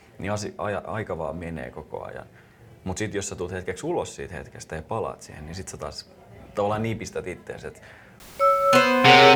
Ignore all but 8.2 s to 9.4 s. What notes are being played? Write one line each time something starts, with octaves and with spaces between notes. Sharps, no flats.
C#5 E6
B3 C5
C3 G#4 A#4 C#5 F#5